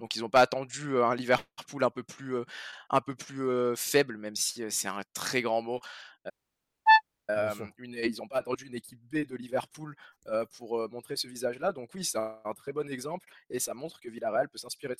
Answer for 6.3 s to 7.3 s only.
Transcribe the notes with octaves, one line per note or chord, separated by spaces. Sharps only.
A5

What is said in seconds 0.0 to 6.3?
Donc ils n'ont pas attendu euh, un Liverpool un peu plus, euh, un peu plus faible, même si c'est un très grand mot.